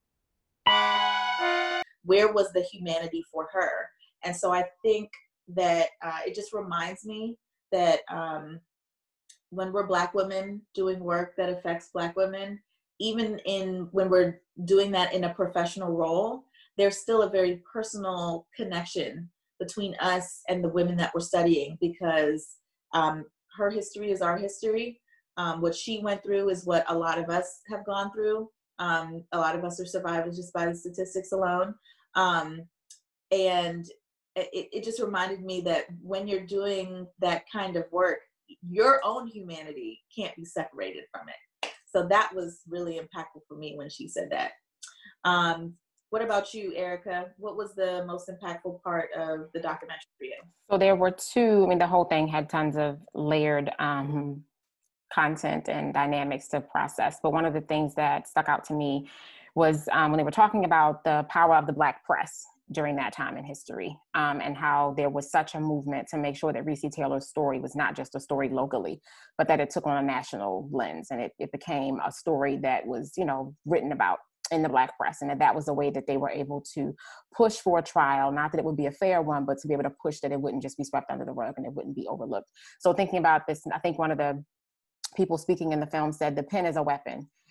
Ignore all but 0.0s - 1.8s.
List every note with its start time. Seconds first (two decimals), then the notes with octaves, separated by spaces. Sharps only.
0.67 G#3 F#5 B5 D6
0.98 G#5
1.40 F4 D#5